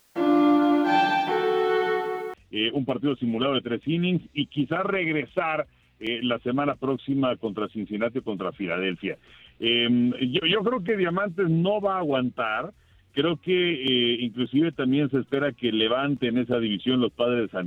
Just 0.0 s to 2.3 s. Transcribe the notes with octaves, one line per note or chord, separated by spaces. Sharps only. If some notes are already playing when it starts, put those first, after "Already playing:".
D4 F4
G5 A5
F#4 A4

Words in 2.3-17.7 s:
eh, un partido simulado de tres innings y quizás regresar eh, la semana próxima contra Cincinnati contra Filadelfia. Eh, yo, yo creo que Diamantes no va a aguantar. Creo que eh, inclusive también se espera que levanten esa división los padres de San